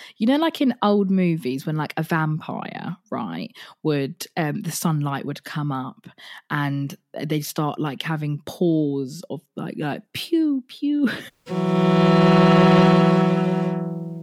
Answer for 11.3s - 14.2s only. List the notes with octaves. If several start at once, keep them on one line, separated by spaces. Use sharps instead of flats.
E3 F#3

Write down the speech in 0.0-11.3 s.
You know, like in old movies when like a vampire, right, would um the sunlight would come up and they'd start like having pores of like like pew pew.